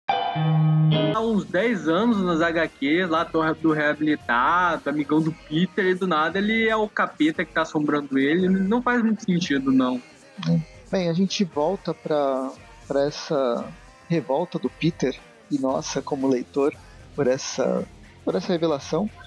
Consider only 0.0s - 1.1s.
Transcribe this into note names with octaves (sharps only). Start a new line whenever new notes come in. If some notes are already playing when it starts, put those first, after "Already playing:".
B4 F5 G5
D#3
D3 G#3 B3 D#4